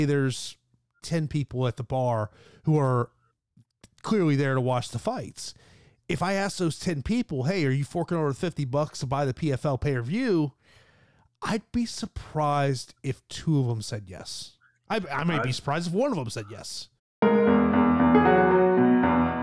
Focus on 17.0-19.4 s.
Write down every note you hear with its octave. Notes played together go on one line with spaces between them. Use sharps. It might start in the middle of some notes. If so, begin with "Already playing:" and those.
G#3 A#4
E2
E2
E2
G#4
F#3 F#4
F#3
B2
E2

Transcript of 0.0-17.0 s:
there's ten people at the bar who are clearly there to watch the fights. If I ask those ten people, "Hey, are you forking over fifty bucks to buy the PFL pay per view?" I'd be surprised if two of them said yes. I, I might be surprised if one of them said yes.